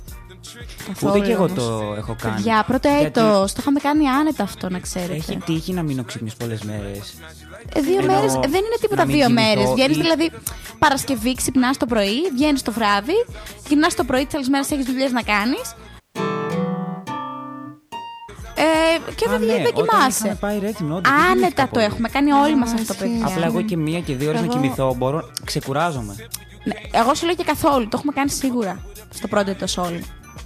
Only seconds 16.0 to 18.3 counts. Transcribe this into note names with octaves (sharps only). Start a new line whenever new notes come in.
B2 D3 E3 G3 A4 A5
E3 F#3 G3
C3 D4
A#5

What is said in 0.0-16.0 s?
Καθόλου Ούτε και εγώ όμως. το έχω κάνει. Παιδιά, πρώτο Γιατί έτος, το είχαμε κάνει άνετα αυτό, να ξέρετε. Έχει τύχει να μείνω ξύπνιος πολλές μέρες. Ε, δύο Εννοώ, μέρες δεν είναι τίποτα να μην δύο κοιμηθώ μέρες. Βγαίνεις ή- δηλαδή Παρασκευή, ξυπνάς το πρωί, βγαίνεις το βράδυ, γυρνάς το πρωί, τις άλλε μέρες έχεις δουλειές να κάνεις.